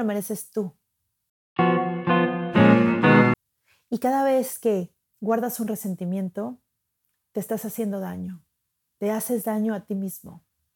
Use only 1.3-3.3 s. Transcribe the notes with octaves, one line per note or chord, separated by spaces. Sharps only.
F3 B3 F#4
F3 B3 F4
A#2 F3 G#3 C#4
B2 D#3 G#3 B3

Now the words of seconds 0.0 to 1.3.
lo mereces tú.